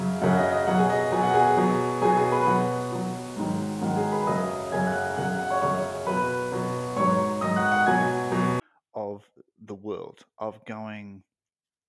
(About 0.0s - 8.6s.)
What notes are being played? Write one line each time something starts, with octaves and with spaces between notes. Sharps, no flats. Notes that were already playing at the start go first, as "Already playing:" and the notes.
Already playing: F#2 C#3 F#3
F#2 C#3 F#3 F#5
D#5
D#5
B2 F#3 F#5
G#4 G#5
D#5
B2 F#3 G#5
F#5
G#4 G#5
B2 F#3
B2 F#3 G#4 G#5
G#4 G#5
B4 B5
B2 F#3 F#5
B2 F#3
G#2 D#3 F#3
G#2 D#3 F#3 F#5
G#4 G#5
B4 B5
F#2 C#3 F#3 D#5 D#6
F#2 C#3 F#3 G#5 G#6
F#5 F#6
F#2 C#3 F#3 F#5 F#6
F#5
F#5
C#5 C#6
F#2 C#3 F#3 C#5 C#6
B2 F#3 B4 B5
B2 F#3
G#2 F#3 C#5 C#6
G#2 F#3 D#5 D#6
F#5 F#6
F#5 F#6
B2 F#3 G#5 G#6
B2 F#3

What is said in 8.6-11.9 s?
of the world of going.